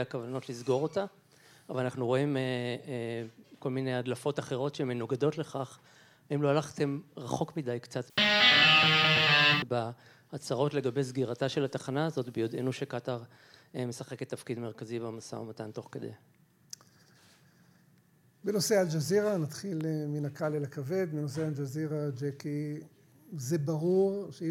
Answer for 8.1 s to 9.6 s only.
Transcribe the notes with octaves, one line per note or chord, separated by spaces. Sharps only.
G#3
B3
D3
D#3
D#3
D#3
D#3
D3